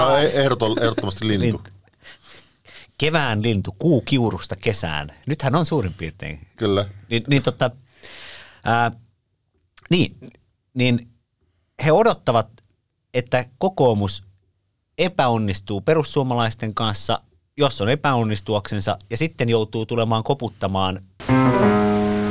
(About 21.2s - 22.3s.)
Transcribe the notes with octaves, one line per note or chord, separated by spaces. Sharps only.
C3 C4
B2 B3
G3
G#2 G#3